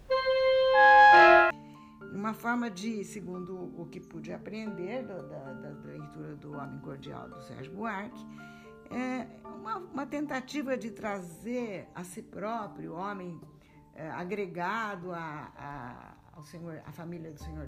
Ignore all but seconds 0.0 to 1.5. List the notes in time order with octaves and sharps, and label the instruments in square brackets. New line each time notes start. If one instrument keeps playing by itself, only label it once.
[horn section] C5
[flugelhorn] G#5
[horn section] F4 D#5 E5